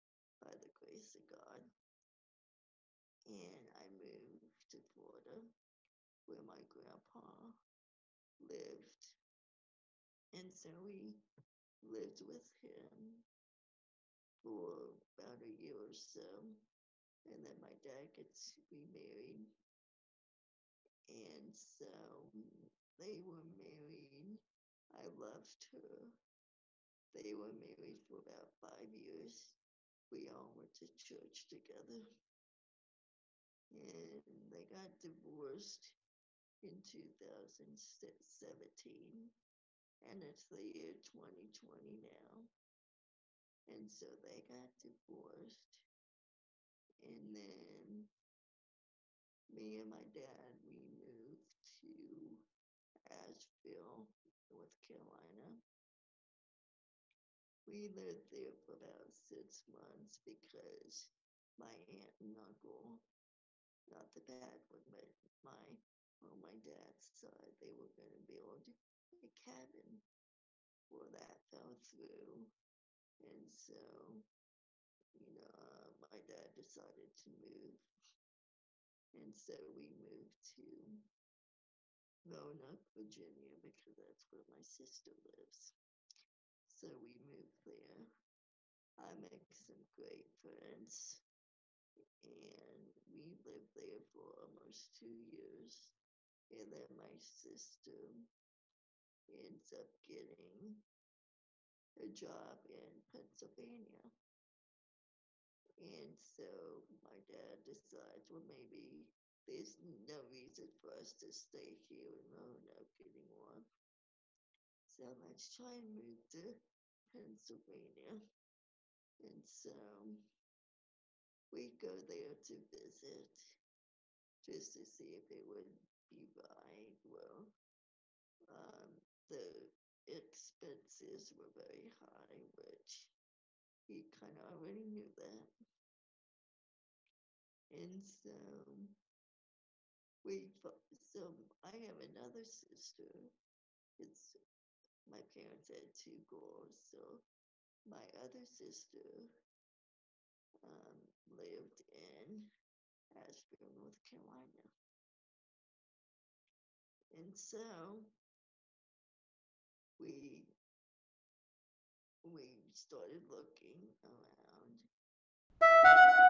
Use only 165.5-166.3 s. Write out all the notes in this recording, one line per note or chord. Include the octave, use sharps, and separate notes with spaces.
E5
F#5
F#5
F#5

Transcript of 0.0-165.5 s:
by the grace of God. And I moved to Florida where my grandpa lived. And so we lived with him for about a year or so. And then my dad gets remarried. And so they were married. I loved her. They were married for about five years. We all went to church together. And they got divorced in 2017. And it's the year 2020 now. And so they got divorced. And then me and my dad, we moved to Asheville, North Carolina. We lived there for about six months because my aunt and uncle, not the bad one, but my on my dad's side, they were going to build a cabin. Well, that fell through. And so, you know, uh, my dad decided to move. And so we moved to Roanoke, Virginia, because that's where my sister lives. So we moved there. I make some great friends. And we lived there for almost two years. And then my sister ends up getting a job in Pennsylvania. And so my dad decides, well, maybe there's no reason for us to stay here in Roanoke anymore. So let's try and move to Pennsylvania. And so we go there to visit just to see if it would be right. Well, um, the expenses were very high, which he kind of already knew that. And so we, so I have another sister. It's my parents had two girls, so my other sister um, lived in Asheville, North Carolina. And so we we started looking around